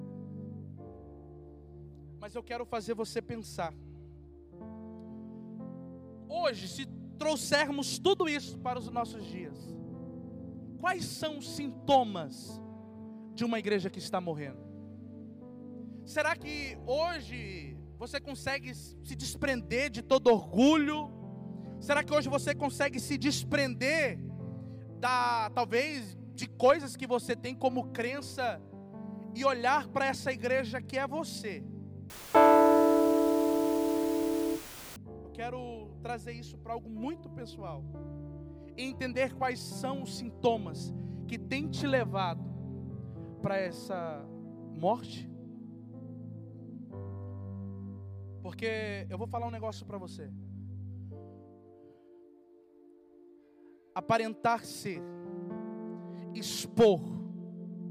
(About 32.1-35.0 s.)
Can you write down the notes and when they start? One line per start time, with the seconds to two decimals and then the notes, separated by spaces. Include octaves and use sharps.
32.35 D4 E4 A4